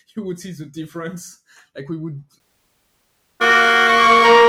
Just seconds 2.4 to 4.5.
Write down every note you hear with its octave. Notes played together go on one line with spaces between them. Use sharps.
A#3 F#4
C#6
A#4